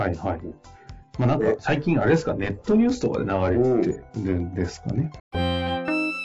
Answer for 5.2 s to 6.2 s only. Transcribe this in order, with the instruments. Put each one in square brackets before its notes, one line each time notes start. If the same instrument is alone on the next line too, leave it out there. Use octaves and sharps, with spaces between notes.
[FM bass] F2 [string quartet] F3 C4 G5
[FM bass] D#4 [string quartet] E6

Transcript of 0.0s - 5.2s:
はいはい。まあなんか最近あれですか、ネットニュースとかで流れてるんですかね。